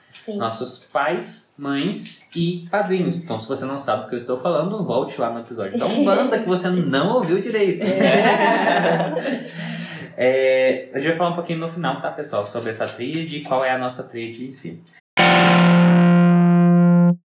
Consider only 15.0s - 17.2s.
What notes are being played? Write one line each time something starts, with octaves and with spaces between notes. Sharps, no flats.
F3 F4 D5 F#5 G5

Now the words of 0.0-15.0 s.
Sim. Nossos pais, mães e padrinhos. Então, se você não sabe do que eu estou falando, volte lá no episódio da Umbanda que você não ouviu direito. É. é, a gente vai falar um pouquinho no final, tá, pessoal, sobre essa tríade e qual é a nossa tríade em si.